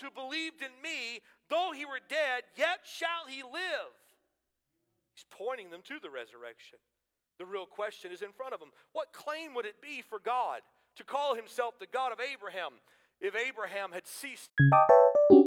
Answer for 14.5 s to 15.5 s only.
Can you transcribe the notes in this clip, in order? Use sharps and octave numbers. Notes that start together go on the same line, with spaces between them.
C#3 G#6
D#5 G5 A5 D6 D#6
B4 C#5 E5 G5 A5
D5
C#4 D4 F#4 G4